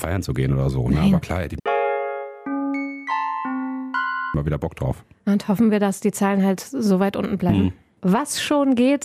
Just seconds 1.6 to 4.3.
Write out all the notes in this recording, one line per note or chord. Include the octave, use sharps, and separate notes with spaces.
G#4 A#4 C#5 F5 G#5 C#6
C#4
C#7
A5 A#5 C6 B6
C4
B5 C6 F6 F#6